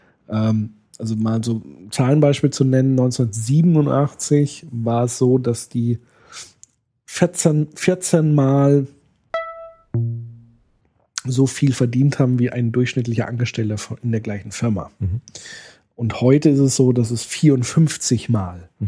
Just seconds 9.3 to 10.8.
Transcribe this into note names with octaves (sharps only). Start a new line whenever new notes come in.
E5
A#2